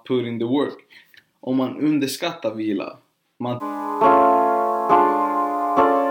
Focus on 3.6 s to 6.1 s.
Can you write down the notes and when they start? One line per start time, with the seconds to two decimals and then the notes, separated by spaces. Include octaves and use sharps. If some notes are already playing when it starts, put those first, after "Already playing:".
Already playing: G#3 D4 G#4 B4
4.01 A3 C#4 F4
4.89 G#3 D4 F4
5.77 C#4 F4 A4 D5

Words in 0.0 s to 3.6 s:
put in the work. Om man underskattar vila, man